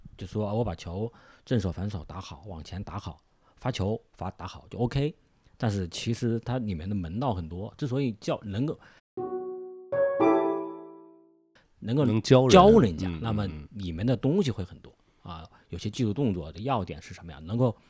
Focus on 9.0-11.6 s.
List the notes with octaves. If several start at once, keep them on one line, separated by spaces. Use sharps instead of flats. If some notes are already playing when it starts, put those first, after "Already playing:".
F#4
C#5
E4 G4 A4 G#5 B5 D6